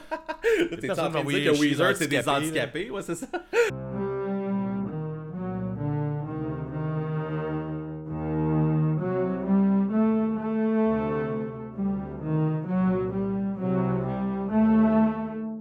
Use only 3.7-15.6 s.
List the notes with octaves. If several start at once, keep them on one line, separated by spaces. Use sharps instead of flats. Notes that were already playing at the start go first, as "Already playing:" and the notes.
Already playing: C2 C3
G3
C2 A#2
D#3
C2 A#2 F#3
D3
D2 C3 D#3
D#3
D#2
D#2 D#3
C2 C3 F#3
G3
D#2 A3
A3
D2 C3
D2 C3 G3
D#3
C2 A#2 F#3
G3
C2 C3 F#3
G3
D#2 A3